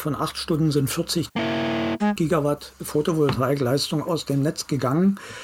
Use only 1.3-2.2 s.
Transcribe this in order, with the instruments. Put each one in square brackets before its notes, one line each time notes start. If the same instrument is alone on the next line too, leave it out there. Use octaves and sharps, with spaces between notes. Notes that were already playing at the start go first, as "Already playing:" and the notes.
[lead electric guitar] A#3 E4
[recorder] G#3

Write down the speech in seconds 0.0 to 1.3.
von acht Stunden sind 40